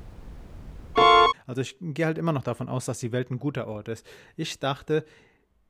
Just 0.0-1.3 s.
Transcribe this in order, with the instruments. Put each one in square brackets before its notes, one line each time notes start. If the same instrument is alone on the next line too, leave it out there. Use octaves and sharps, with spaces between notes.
[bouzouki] F4 [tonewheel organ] A4 F5 [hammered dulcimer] A#4 C6 [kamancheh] C#6